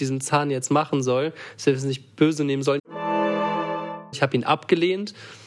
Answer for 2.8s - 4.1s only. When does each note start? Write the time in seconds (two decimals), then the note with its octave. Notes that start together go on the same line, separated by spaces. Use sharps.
2.92 E3 G#3 C5 D5 A5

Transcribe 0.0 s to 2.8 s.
diesem Zahn jetzt machen soll. Dass wir es nicht böse nehmen sollen.